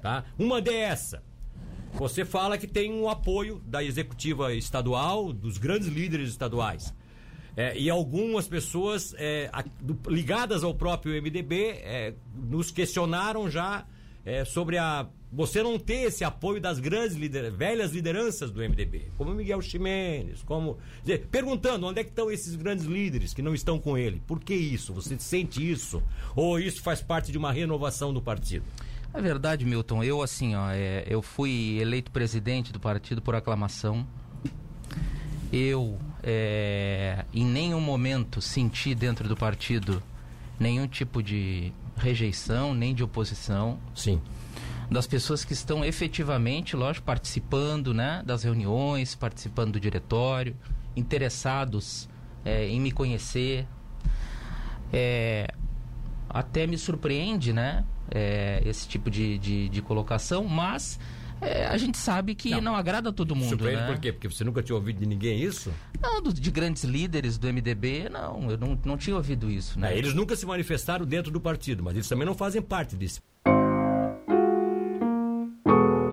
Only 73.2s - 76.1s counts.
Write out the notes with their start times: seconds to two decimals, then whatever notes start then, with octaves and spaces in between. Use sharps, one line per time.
73.46 G#1 C4 C6 C#7
74.28 G#3 F4 F#4
75.01 A#3
75.66 E1 G#3 B3 A4 C#6 D#6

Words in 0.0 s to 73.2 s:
Tá? Uma dessa. Você fala que tem um apoio da executiva estadual, dos grandes líderes estaduais. É, e algumas pessoas é, a, do, ligadas ao próprio MDB é, nos questionaram já é, sobre a você não ter esse apoio das grandes lider, velhas lideranças do MDB, como Miguel Ximenes, como dizer, perguntando onde é que estão esses grandes líderes que não estão com ele. Por que isso? Você sente isso? Ou isso faz parte de uma renovação do partido? É verdade, Milton. Eu assim, ó, é, eu fui eleito presidente do partido por aclamação. Eu é, em nenhum momento senti dentro do partido nenhum tipo de rejeição, nem de oposição. Sim. das pessoas que estão efetivamente, lógico, participando né, das reuniões, participando do diretório, interessados é, em me conhecer. É, até me surpreende, né? É, esse tipo de, de, de colocação, mas é, a gente sabe que não, não agrada a todo mundo. Surpreende né? por quê? Porque você nunca tinha ouvido de ninguém isso? Não, do, de grandes líderes do MDB, não, eu não, não tinha ouvido isso. Né? É, eles nunca se manifestaram dentro do partido, mas eles também não fazem parte desse